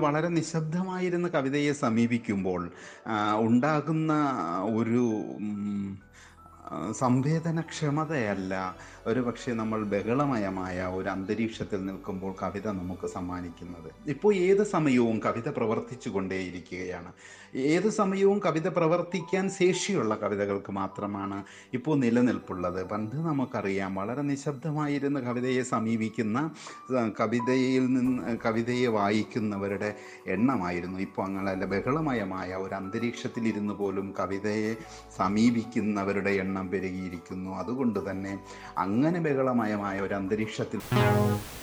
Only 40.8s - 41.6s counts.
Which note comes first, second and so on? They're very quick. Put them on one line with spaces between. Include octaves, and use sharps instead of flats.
B2 G#3 G#2